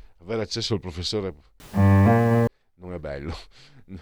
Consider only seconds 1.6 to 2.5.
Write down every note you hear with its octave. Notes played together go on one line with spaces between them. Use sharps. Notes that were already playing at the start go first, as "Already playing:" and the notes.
G2
A#2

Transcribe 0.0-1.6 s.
Avere accesso al professore